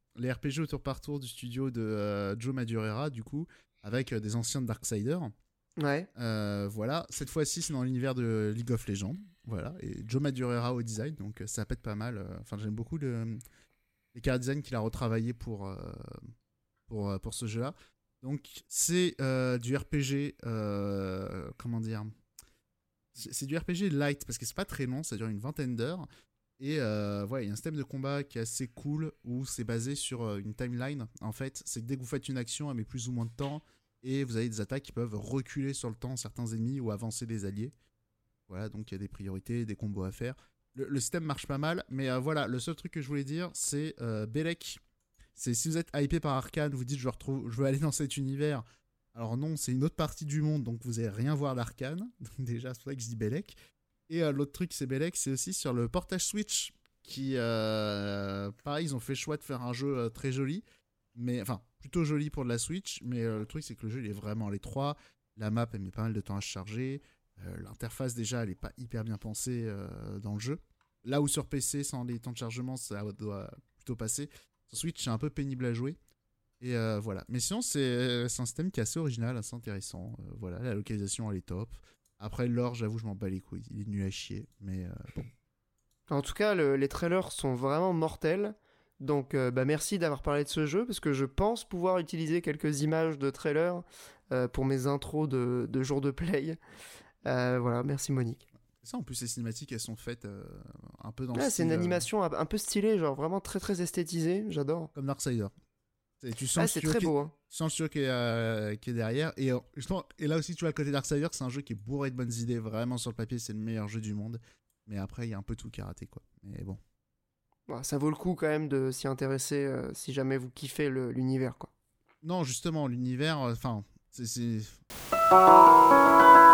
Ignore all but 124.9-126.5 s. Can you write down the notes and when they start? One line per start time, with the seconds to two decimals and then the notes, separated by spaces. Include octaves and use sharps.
125.12 E5
125.31 F#3
125.47 E3
125.66 A#4
125.90 C#4
126.06 E4
126.20 B4
126.35 E4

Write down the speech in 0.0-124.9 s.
les RPG au tour par tour du studio de euh, Joe Madureira, du coup, avec des anciens de Darksiders. Ouais. Euh, voilà, cette fois-ci, c'est dans l'univers de League of Legends. Voilà, et Joe Madureira au design, donc ça pète pas mal. Enfin, j'aime beaucoup le, les chara design qu'il a retravaillé pour, pour, pour ce jeu-là. Donc, c'est euh, du RPG, euh, comment dire C'est du RPG light, parce que c'est pas très long, ça dure une vingtaine d'heures. Et euh, voilà, il y a un système de combat qui est assez cool, où c'est basé sur euh, une timeline. En fait, c'est que dès que vous faites une action, elle met plus ou moins de temps et vous avez des attaques qui peuvent reculer sur le temps certains ennemis ou avancer des alliés. Voilà, donc il y a des priorités, des combos à faire. Le, le système marche pas mal, mais euh, voilà, le seul truc que je voulais dire, c'est euh, Belek. C'est si vous êtes hypé par Arkane, vous dites je, retrouve, je veux aller dans cet univers. Alors non, c'est une autre partie du monde, donc vous allez rien voir. Donc déjà, c'est pour ça que je dis Belek. Et euh, l'autre truc, c'est Belek, c'est aussi sur le portage Switch, qui, euh, pareil, ils ont fait choix de faire un jeu euh, très joli, mais enfin, plutôt joli pour de la Switch, mais le truc, c'est que le jeu, il est vraiment à l'étroit. La map, elle met pas mal de temps à se charger. L'interface, déjà, elle est pas hyper bien pensée dans le jeu. Là où sur PC, sans les temps de chargement, ça doit plutôt passer. Sur Switch, c'est un peu pénible à jouer. Et euh, voilà. Mais sinon, c'est c'est un système qui est assez original, assez intéressant. Euh, voilà, la localisation, elle est top. Après, l'or, j'avoue, je m'en bats les couilles. Il est nul à chier. Mais euh, bon. En tout cas, le- les trailers sont vraiment mortels. Donc, euh, bah, merci d'avoir parlé de ce jeu parce que je pense pouvoir utiliser quelques images de trailers euh, pour mes intros de, de jour de play. Euh, voilà, merci Monique. Ça, en plus, les cinématiques, elles sont faites euh, un peu dans le Ouais, c'est une euh, animation un un peu stylée, genre vraiment très très esthétisée. J'adore. comme Darksider. Et tu sens Ah, le c'est très beau. Hein. sans le studio qui est, euh, qui est derrière. Et, euh, justement, et là aussi, tu vois, le côté Darksider, c'est un jeu qui est bourré de bonnes idées. Vraiment, sur le papier, c'est le meilleur jeu du monde. Mais après, il y a un peu tout qui raté, quoi. Mais bon. Bon, ça vaut le coup quand même de s'y intéresser euh, si jamais vous kiffez l'univers, quoi. Non, justement, l'univers, enfin, c'est, c'est-